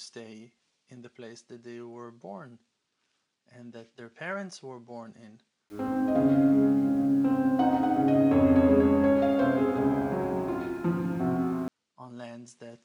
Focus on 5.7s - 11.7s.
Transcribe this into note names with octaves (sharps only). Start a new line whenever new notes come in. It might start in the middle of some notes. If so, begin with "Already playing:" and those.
Already playing: G#2
C4
D#5
C#3 F5
G#3
C#3
C4
D#4 F#5
F#5
C#3
D#5
F2 C#5
C#5
G#3
C#5
C#4 C#5
F5
C3 C5
G#4
C#2 G#4
F#3
F4
F3
C3 F#4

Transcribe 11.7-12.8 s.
on lands that